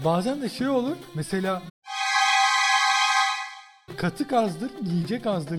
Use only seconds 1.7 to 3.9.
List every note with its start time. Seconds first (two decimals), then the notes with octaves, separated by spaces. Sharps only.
1.82 G5 G#5 C6 C#6 D#6 B6